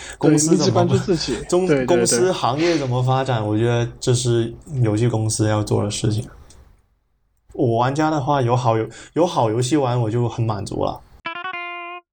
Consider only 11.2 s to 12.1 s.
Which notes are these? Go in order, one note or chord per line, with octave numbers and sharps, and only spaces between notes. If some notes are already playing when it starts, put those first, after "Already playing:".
E4
F4
F#4
F4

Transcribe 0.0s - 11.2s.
公司怎么中公司行业怎么发展，我觉得这是游戏公司要做的事情。我玩家的话，有好游有好游戏玩，我就很满足了。